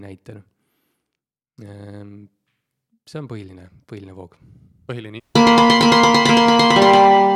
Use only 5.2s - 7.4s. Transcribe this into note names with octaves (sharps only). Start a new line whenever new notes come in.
A#3 B5
C6
B5
C6
A#3 B5
C6
B5
C6
A#3 B5
C6
B5
C6
B5
G3
C6
B5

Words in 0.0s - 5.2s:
näitel. Ehm, see on põhiline, põhiline voog põhiline